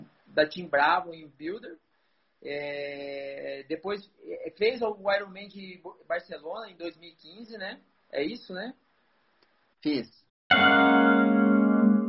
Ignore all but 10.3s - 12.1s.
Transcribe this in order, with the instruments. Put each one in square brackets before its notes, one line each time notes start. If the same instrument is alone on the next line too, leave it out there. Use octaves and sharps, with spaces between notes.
[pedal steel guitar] G#3 A#3 C#4 F5 F#5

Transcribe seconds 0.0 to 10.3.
da Team Bravo em Builder. É, depois é, fez o Ironman de Barcelona em 2015, né? É isso, né? Fiz.